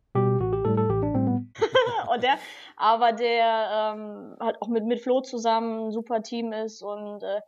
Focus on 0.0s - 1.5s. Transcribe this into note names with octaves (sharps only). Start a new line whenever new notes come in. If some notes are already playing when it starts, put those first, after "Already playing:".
B2 G3 G4
A1 F#4
G4
A2 G3 A4
A4
A1 G4
D4
A2 G3 C4
B3